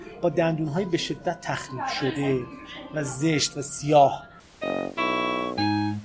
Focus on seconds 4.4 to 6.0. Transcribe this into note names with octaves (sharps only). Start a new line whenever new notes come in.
F#1 D#5
B1 E4 C#6
G#2 D#4 G#5